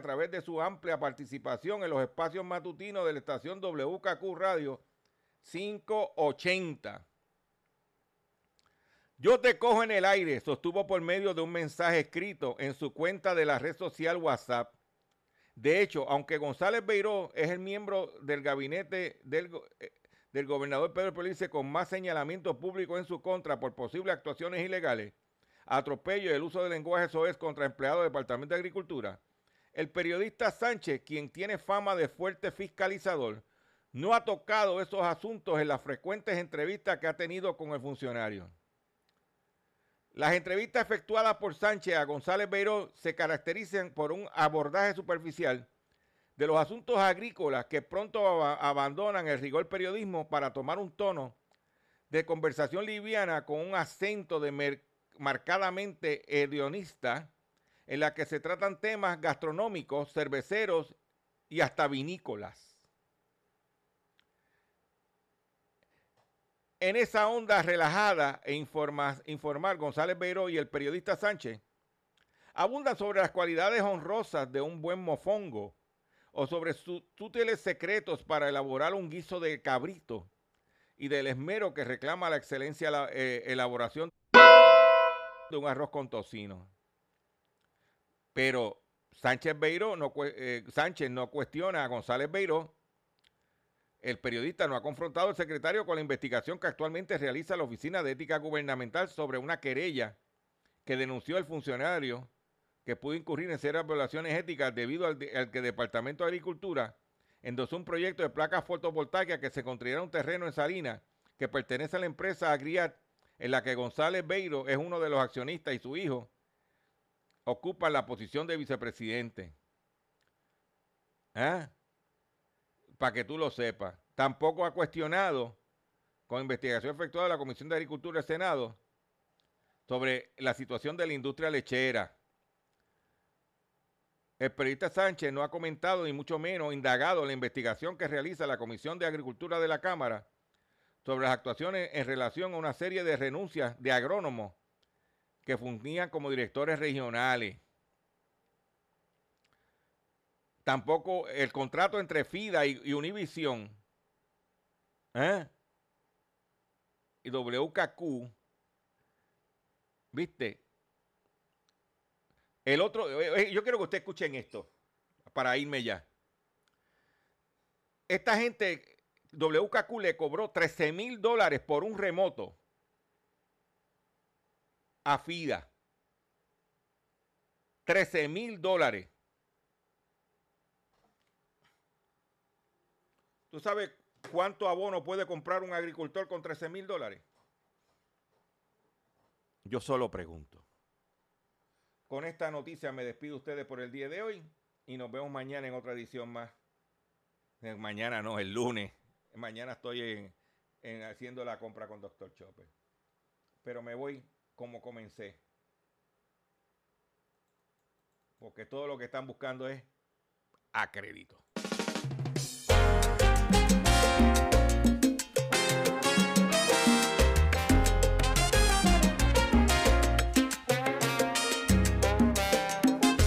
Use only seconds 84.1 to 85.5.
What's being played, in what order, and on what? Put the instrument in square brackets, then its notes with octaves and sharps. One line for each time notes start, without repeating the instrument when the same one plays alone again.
[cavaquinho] B4 C5 E5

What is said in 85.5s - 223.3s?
de un arroz con tocino. Pero Sánchez, Beiró no, eh, Sánchez no cuestiona a González Beiró el periodista no ha confrontado al secretario con la investigación que actualmente realiza la Oficina de Ética Gubernamental sobre una querella que denunció el funcionario que pudo incurrir en serias violaciones éticas debido al, que el Departamento de Agricultura endosó un proyecto de placas fotovoltaicas que se construirá un terreno en Salinas que pertenece a la empresa Agriat, en la que González Beiro es uno de los accionistas y su hijo ocupa la posición de vicepresidente. ¿Ah? para que tú lo sepas. Tampoco ha cuestionado, con investigación efectuada de la Comisión de Agricultura del Senado, sobre la situación de la industria lechera. El periodista Sánchez no ha comentado, ni mucho menos indagado la investigación que realiza la Comisión de Agricultura de la Cámara sobre las actuaciones en relación a una serie de renuncias de agrónomos que fungían como directores regionales. Tampoco el contrato entre FIDA y, Univision ¿eh? y WKQ, ¿viste? El otro, eh, eh, yo quiero que ustedes escuchen esto para irme ya. Esta gente, WKQ le cobró 13 mil dólares por un remoto a FIDA. 13 mil dólares. ¿Tú sabes cuánto abono puede comprar un agricultor con 13 mil dólares? Yo solo pregunto. Con esta noticia me despido ustedes por el día de hoy y nos vemos mañana en otra edición más. Eh, mañana no, el lunes. Mañana estoy en, haciendo la compra con Dr. Chopper. Pero me voy como comencé. Porque todo lo que están buscando es a crédito.